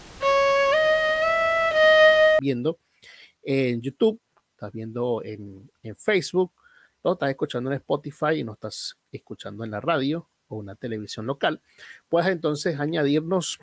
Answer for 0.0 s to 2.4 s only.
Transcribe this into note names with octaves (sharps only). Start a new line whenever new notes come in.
C#5
D#5
E5
D#5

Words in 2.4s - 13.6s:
viendo en YouTube, estás viendo en, en Facebook, lo estás escuchando en Spotify y no estás escuchando en la radio o una televisión local, puedes entonces añadirnos,